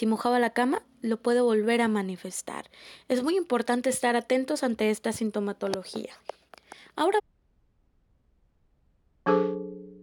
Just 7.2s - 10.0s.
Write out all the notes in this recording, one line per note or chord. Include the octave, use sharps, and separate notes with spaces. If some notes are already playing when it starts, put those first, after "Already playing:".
F#3 D4 G#4 A4 C5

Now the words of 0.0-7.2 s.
mojaba la cama, lo puede volver a manifestar. Es muy importante estar atentos ante esta sintomatología. Ahora